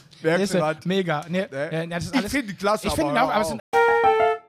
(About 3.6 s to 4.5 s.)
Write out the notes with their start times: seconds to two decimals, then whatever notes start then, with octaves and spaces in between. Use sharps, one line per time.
3.73 A#4 G5
3.88 G#5
4.04 A4 G5
4.20 F5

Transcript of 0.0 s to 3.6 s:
merkst äh, mega. Ne, Ne? äh, das ist Ich alles, finde die klasse, Ich finde aber auch, aber es sind